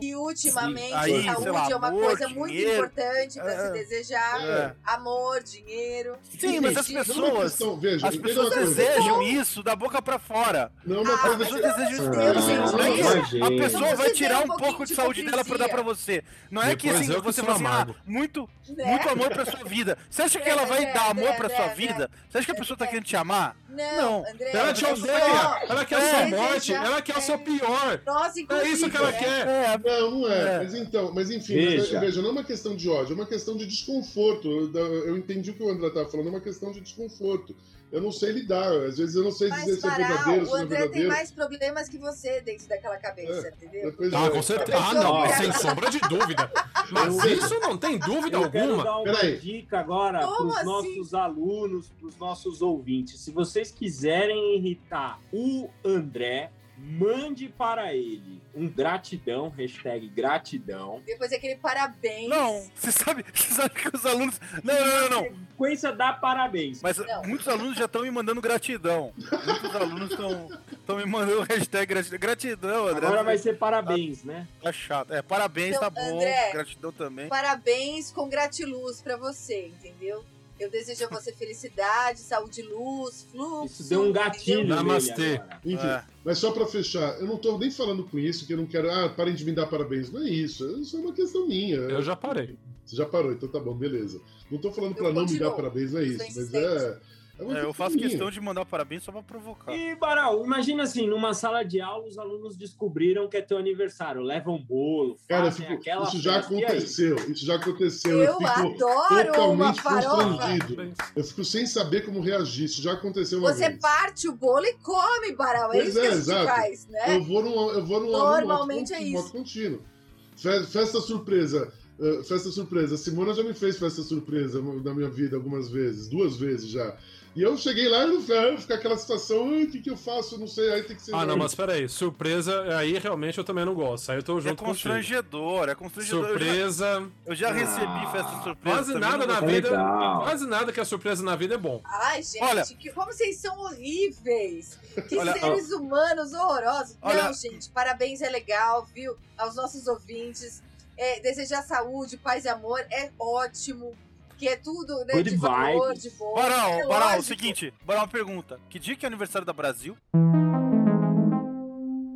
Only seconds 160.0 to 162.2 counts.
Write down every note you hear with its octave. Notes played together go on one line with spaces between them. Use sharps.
E3
D#4
C4
A3
G#3
G#3
A3
C4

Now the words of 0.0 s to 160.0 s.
E ultimamente, Sim. Aí, saúde sei lá, é uma amor, coisa muito dinheiro. importante pra É. se desejar. É. Amor, dinheiro. Sim, mas as é pessoas. questão, veja, As pessoas desejam isso da boca pra fora. Não é Ah, coisa As pessoas mas desejam Deus, isso. é a pessoa vai tirar um pouco de de saúde dela pra dar pra você. Não é que assim, você fala assim, ah, amargo. muito, Né? muito amor pra sua vida. Você acha que ela vai André, dar amor André, pra sua André, vida? Você acha que a pessoa tá querendo te amar? Não, Não. André. Ela te é odeia! Ela quer a É, sua morte! Ela quer o seu pior! Nós, É inclusive. isso que ela quer! É, Não, não é. É. Mas então, mas enfim, mas, Veja. veja, não é uma questão de ódio, é uma questão de desconforto. Eu, eu entendi o que o André estava falando, é uma questão de desconforto. Eu não sei lidar, às vezes eu não sei dizer Mas, se é verdadeiro, o se não é André tem verdadeiro. mais problemas que você dentro daquela cabeça, entendeu? Depois Ah, é. com certeza. Ah, não, mas sem sombra de dúvida. Mas isso não tem dúvida Eu quero alguma. dar uma Peraí. dica agora para os assim? nossos alunos, para os nossos ouvintes. Se vocês quiserem irritar o André, mande para ele um gratidão, hashtag gratidão. Depois aquele parabéns. Não, você sabe, você sabe que os alunos. Não, não, não, não. Sequência dá parabéns. Mas Não. muitos alunos já estão me mandando gratidão. Muitos alunos estão me mandando hashtag gratidão. Gratidão, André. Agora vai ser parabéns, né? Tá chato. É, parabéns, Então, tá bom. André. Gratidão também. Parabéns com gratiluz pra você, entendeu? Eu desejo a você felicidade, saúde, luz, fluxo. Isso deu um gatilho. entendeu? Namastê. Enfim, É. mas só pra fechar, eu não tô nem falando com isso que eu não quero. Ah, parem de me dar parabéns. Não é isso. Isso é uma questão minha. Eu já parei. Você já parou, então tá bom, beleza. Não tô falando pra não me dar parabéns, não é isso. Mas é. É É, eu faço questão de mandar parabéns só pra provocar. E, Baral, imagina assim, numa sala de aula, os alunos descobriram que é teu aniversário, levam bolo, Cara, eu fazem fico- aquela isso já aconteceu. Isso já aconteceu. Eu fico adoro uma totalmente farofa. constrangido. Eu fico sem saber como reagir. Isso já aconteceu uma Você vez. parte o bolo e come, Baral. É Pois isso é, que a gente exato. faz, né? Eu vou num, eu vou num Normalmente num é isso. contínuo. Fe- Festa surpresa. Uh, festa surpresa. A Simona já me fez festa surpresa na minha vida algumas vezes, duas vezes já. E eu cheguei lá e não fica aquela situação, "Ai, o que, que eu faço? Não sei, aí tem que ser. Ah, não, mas peraí. Surpresa, aí realmente eu também não gosto. Aí eu tô É junto contigo. constrangedor, é constrangedor. Eu já- Surpresa. Eu já, recebi Ah, festa surpresa. Quase nada não na. É vida. legal. Quase nada que é surpresa na vida é bom. Ai, gente, Olha- que, como vocês são horríveis. Que Olha, seres humanos horrorosos. Olha- Não, gente, parabéns, é legal, viu? Aos nossos ouvintes. É, desejar saúde, paz e amor é ótimo. Que é tudo, né? Good de valor, de boa. Baral, é Baral, o lógico. seguinte, uma pergunta. Que dia que é o aniversário da Brasil?